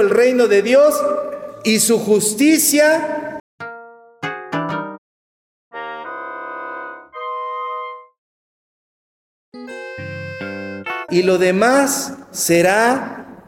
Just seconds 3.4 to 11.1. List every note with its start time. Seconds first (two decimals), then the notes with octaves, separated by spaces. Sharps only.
3.60 A#3
4.23 F#4 G#4 C5
4.52 E3 D4 G4
4.69 G3 D#4 A#4
5.74 D#2 A#3 A#5
6.05 C#2 D#4 E4 C5 F#5 D#6
7.14 B4 D#5 C6
9.54 B3 G#4
9.67 F#4 A#4 C5 G#5
9.98 G2 C#3 E3
10.41 G2 F6
10.86 F4 F#4 A4 B4 E5 F#5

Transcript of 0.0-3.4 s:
el reino de Dios y su justicia